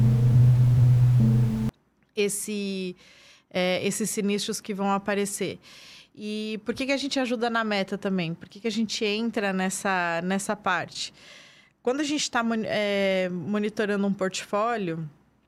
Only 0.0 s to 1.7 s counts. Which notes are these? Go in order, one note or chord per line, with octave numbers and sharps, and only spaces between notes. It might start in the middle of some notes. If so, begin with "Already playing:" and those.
Already playing: B2 A3
B2
B2
A3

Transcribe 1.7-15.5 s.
esse, é, esses sinistros que vão aparecer. E por que, que a gente ajuda na meta também? Por que, que a gente entra nessa, nessa parte? quando a gente está é, monitorando um portfólio,